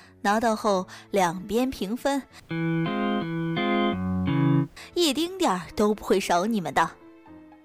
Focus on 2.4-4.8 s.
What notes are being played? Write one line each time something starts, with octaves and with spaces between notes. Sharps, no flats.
E3
G#3 C4 F4
E3
G#3 C4 F4
F#2
C#3 E3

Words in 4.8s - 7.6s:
一丁点儿都不会少你们的。